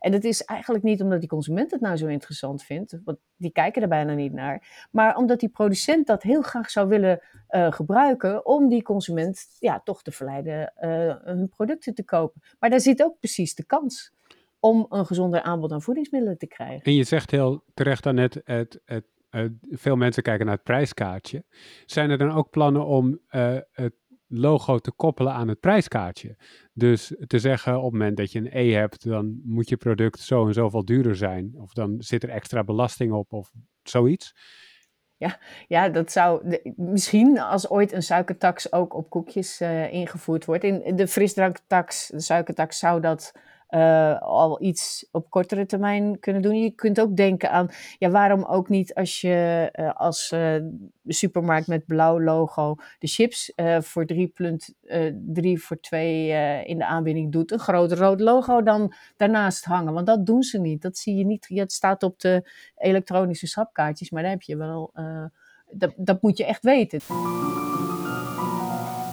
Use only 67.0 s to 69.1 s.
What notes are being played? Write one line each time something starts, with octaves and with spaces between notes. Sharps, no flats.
A#2 F3 B5
D6
D3 F#3 D6
D6
D3 F3 D6
D#6
B2 F#3 F6
D#6
D6
A#2 F3 B5
A#5
F#5
B2 F#3 F5
F#5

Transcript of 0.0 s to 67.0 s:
En dat is eigenlijk niet omdat die consument het nou zo interessant vindt, want die kijken er bijna niet naar. Maar omdat die producent dat heel graag zou willen uh, gebruiken om die consument ja, toch te verleiden uh, hun producten te kopen. Maar daar zit ook precies de kans om een gezonder aanbod aan voedingsmiddelen te krijgen. En je zegt heel terecht daarnet, het, het, het, veel mensen kijken naar het prijskaartje. Zijn er dan ook plannen om uh, het logo te koppelen aan het prijskaartje. Dus te zeggen op het moment dat je een E hebt, dan moet je product zo en zoveel duurder zijn. Of dan zit er extra belasting op of zoiets. Ja, ja, dat zou misschien als ooit een suikertax ook op koekjes uh, ingevoerd wordt. In de frisdranktax, de suikertax, zou dat uh, al iets op kortere termijn kunnen doen. Je kunt ook denken aan, ja, waarom ook niet als je uh, als uh, supermarkt met blauw logo de chips voor 3,3 voor 2 in de aanbieding doet, een groot rood logo dan daarnaast hangen. Want dat doen ze niet. Dat zie je niet. Ja, het staat op de elektronische schapkaartjes, maar daar heb je wel. dat, dat moet je echt weten.